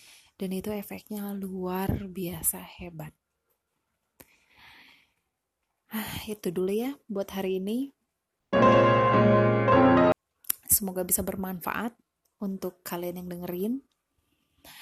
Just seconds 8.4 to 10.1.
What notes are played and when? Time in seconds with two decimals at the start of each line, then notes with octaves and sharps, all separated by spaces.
8.53 C2 A#2 G#3 C#5
8.62 C5
8.72 C#5
9.12 A#2 G#3 C#4
9.68 C5
9.72 F2 C#3 F3 C4 C#5
9.97 D#5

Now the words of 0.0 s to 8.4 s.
Dan itu efeknya luar biasa hebat. Ah, itu dulu ya buat hari ini.